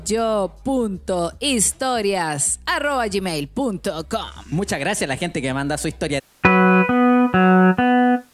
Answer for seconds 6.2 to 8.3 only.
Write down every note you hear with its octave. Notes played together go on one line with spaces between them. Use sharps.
F#3 B4
B3
F#3
B3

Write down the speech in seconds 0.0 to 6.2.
yo punto historias arroba gmail punto com. Muchas gracias a la gente que manda su historia.